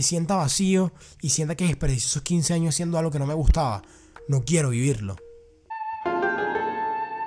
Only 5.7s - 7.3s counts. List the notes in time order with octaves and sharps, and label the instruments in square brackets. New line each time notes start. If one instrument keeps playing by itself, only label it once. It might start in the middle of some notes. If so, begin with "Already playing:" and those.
Already playing: [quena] A5
[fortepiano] F4
G4
G#4
[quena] A#5
[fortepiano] A4 [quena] A5